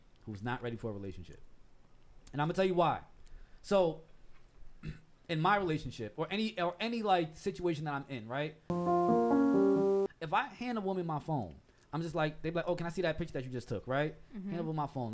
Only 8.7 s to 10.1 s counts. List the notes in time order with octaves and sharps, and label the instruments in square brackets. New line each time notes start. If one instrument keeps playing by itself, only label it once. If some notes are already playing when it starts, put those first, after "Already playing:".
Already playing: [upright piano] F3
F4
A#3
C#4
G3
G3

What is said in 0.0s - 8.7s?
who's not ready for a relationship. And I'm gonna tell you why. So, in my relationship or any or any like situation that I'm in, right?